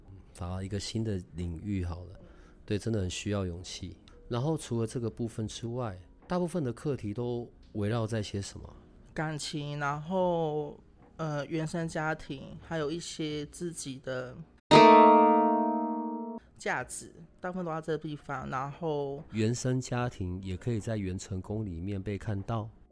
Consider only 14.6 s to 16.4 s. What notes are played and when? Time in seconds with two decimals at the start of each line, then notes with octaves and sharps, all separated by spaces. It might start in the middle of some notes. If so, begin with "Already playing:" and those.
14.71 A3 A#3 D#4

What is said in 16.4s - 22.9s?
价值大部分都在这个地方，然后原生家庭也可以在原成功里面被看到。